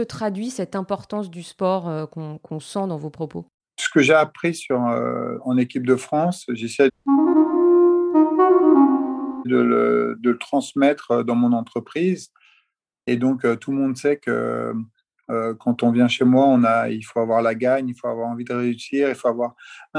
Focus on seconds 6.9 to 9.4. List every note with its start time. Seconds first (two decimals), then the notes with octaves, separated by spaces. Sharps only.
7.08 C#4
7.17 D#4
7.26 F4
7.34 D#4
7.44 F4
8.14 D#4
8.39 F#4
8.50 F4
8.62 D#4
8.74 C#4
8.86 C4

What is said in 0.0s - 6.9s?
traduit, cette importance du sport qu'on sent dans vos propos? Ce que j'ai appris sur, en équipe de France, j'essaie